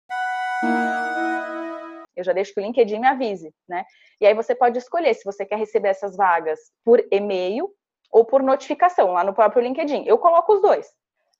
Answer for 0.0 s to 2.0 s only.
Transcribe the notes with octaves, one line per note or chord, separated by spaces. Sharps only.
F#5 B5
A#3 D#4 E4
E4 D#5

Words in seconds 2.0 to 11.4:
Eu já deixo que o LinkedIn me avise, né? E aí você pode escolher se você quer receber essas vagas por e-mail ou por notificação lá no próprio LinkedIn. Eu coloco os dois.